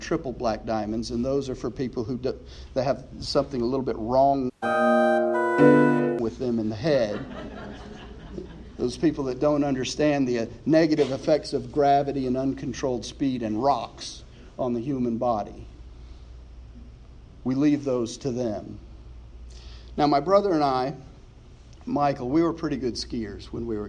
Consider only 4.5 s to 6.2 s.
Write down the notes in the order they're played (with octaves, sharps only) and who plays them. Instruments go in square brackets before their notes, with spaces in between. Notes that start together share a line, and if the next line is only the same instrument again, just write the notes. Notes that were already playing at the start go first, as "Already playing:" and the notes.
[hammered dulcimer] A#2 D#5 F#5 [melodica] G5
[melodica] B4
[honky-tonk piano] D3 B3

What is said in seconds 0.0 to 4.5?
triple black diamonds, and those are for people who do, that have something a little bit wrong